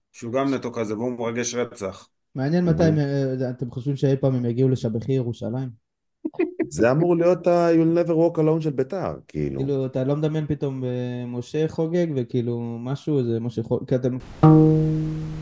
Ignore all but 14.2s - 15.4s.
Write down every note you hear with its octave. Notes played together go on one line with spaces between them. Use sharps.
D#3